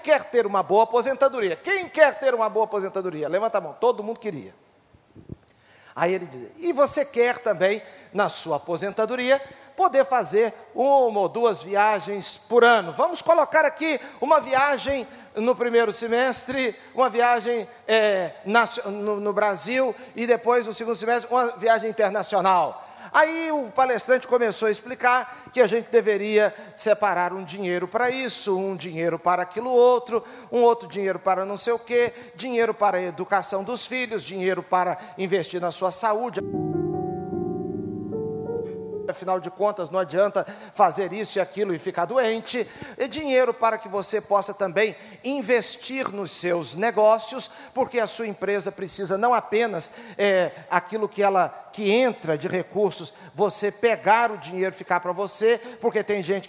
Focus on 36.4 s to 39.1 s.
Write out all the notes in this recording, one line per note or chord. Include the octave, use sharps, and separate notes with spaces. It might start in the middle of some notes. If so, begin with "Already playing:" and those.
Already playing: A#1 G#2 F#4 G4
D#3 F#4
F4
F#3 F#4
A#1 F4
G#2
D#3 A4
A#4
F#3 A4
G#4